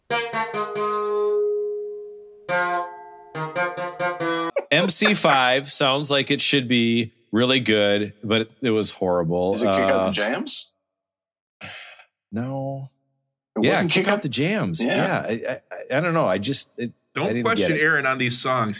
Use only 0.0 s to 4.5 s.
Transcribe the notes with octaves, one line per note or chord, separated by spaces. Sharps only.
A#3
A3
G#3
G#3
F3
D#3
F3
F3
F3
E3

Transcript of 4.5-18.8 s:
MC5 sounds like it should be really good, but it, it was horrible. Is it kick out Uh, the jams? no, It yeah, wasn't kick out the jams. Yeah. Yeah, I, I, I don't know. I just it, Don't didn't question. Aaron on these songs.